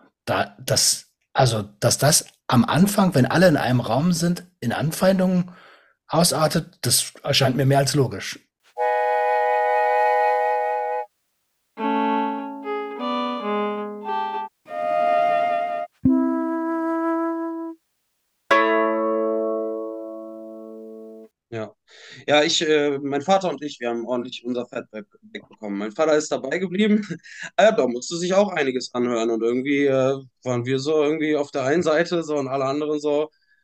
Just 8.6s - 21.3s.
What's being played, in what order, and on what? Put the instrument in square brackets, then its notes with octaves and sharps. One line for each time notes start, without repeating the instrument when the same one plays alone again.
[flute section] B4 D#5 F#5 G#5
[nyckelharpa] A3 C#4
G#4
B3 D5
G#3
G4 A5
[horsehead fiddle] D#5 F5
[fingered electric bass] C4 [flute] E4
[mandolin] A3 E4 C#5 D#6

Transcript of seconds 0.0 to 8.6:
da, das, also, dass das am Anfang, wenn alle in einem Raum sind, in Anfeindungen ausartet, das erscheint mir mehr als logisch.